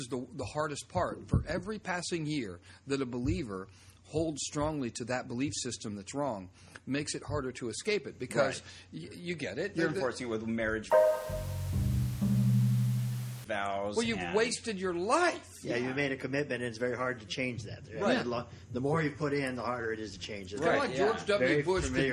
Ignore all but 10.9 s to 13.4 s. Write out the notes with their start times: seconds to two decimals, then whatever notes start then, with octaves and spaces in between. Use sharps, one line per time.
10.91 C5 D#5 A#5
11.29 F#1
11.72 D1 B1 G2
12.21 B2 G3 G#3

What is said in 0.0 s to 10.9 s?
is the, the hardest part, for every passing year that a believer holds strongly to that belief system that's wrong, makes it harder to escape it because y- you get it. You're The- the- enforcing it with marriage